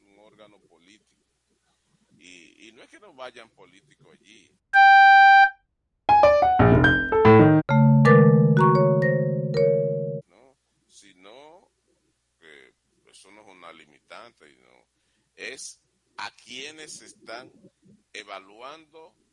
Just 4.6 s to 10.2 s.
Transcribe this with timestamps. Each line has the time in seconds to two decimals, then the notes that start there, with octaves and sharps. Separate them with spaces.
4.74 G5
6.09 G#5
6.23 D5
6.42 F#5
6.59 A#1
6.72 F1
6.84 G6
7.12 A4
7.25 A2
7.39 D#3
7.69 C#3 A3
8.05 D#3 G#3 A#4 B4 D6 A6
8.57 F#4 A#5 C#6
8.75 C#5
9.02 C5 A#6
9.54 A#4 C#5